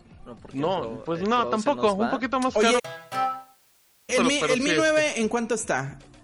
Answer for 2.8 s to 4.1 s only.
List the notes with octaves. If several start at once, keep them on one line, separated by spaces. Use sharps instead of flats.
E3
G3 C4 A4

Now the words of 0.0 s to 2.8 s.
No, porque el No, Pro- pues el no, Pro tampoco, un poquito más caro, Oye,